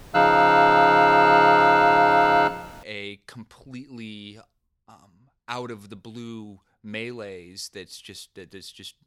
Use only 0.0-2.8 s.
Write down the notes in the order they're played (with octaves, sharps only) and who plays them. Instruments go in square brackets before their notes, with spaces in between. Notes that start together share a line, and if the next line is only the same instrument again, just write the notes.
[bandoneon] C#3 F3 D#4 F5 E6 F#6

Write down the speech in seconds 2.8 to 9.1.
a completely um, out of the blue melees that's just that's just